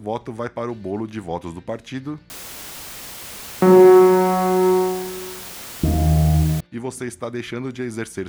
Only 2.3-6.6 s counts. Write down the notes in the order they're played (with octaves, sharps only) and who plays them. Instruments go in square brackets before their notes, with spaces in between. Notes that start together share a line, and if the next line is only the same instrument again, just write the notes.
[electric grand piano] F#3
[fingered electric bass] D#2